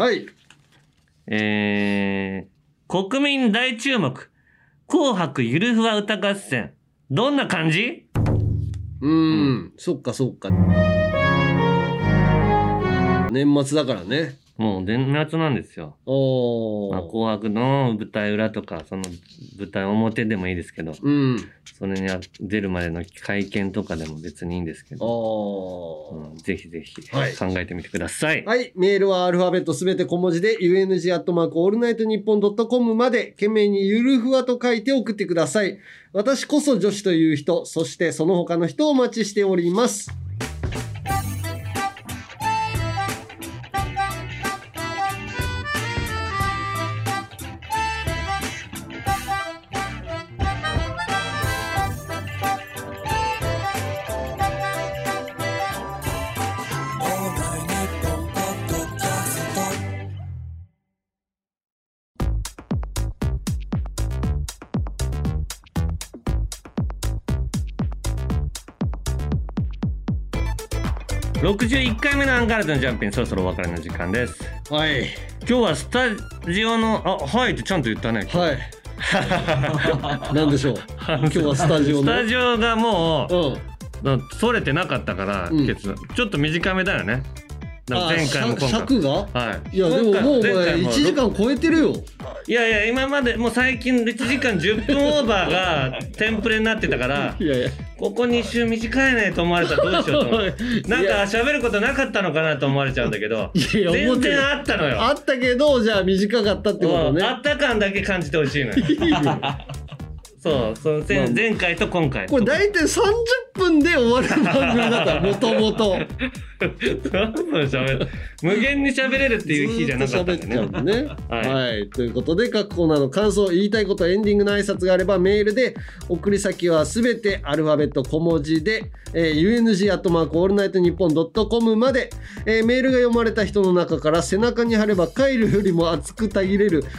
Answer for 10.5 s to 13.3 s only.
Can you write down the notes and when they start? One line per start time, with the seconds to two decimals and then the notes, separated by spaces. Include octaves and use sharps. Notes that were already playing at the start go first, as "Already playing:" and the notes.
Already playing: G#1 F#2 F3
10.73 D#5
11.14 F2 C#3 F3 C#5
11.56 A#4
11.98 G#1 G#2 D#3 F#3 A#4
12.40 G#4
12.81 F2 C3 F#3 F#4